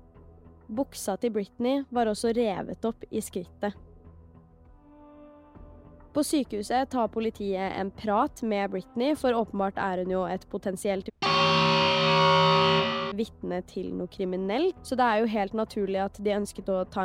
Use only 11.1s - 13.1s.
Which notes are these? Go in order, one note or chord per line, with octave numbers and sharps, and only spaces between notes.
G4 C#5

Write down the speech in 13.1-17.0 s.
vitne til noe kriminelt, så det er jo helt naturlig at de ønsket å ta